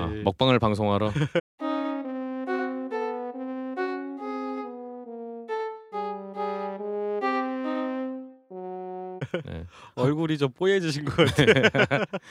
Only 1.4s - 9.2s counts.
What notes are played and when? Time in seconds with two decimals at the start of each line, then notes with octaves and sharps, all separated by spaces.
1.61 C#4 D#4
2.04 C4
2.47 C4 F#4
2.91 B3 A4
3.34 C4
3.77 C#4 F#4
4.20 C4 G#4
4.63 B3
5.06 A#3
5.49 A4
5.93 G3 G#4
6.35 G3 G#4
6.79 G#3
7.22 C4 G4
7.65 D#4
8.52 F#3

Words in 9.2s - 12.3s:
예. 얼굴이 좀 뽀얘지신 것 같아요.